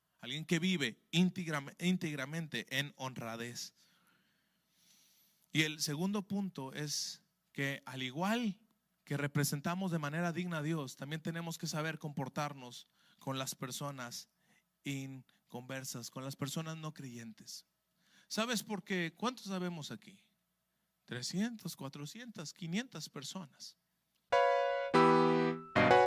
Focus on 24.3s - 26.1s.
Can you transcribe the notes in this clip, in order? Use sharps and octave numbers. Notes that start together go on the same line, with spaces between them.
B4 C#5 F5 B5
E3 B3 G4 B5 E6
G#1 G2 B2 D#5 F5 C7
F#4 B4 C#5 F#5 G#5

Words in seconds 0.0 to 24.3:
alguien que vive íntegramente en honradez. Y el segundo punto es que al igual que representamos de manera digna a Dios, también tenemos que saber comportarnos con las personas inconversas, con las personas no creyentes. ¿Sabes por qué? ¿Cuántos sabemos aquí? 300, 400, 500 personas.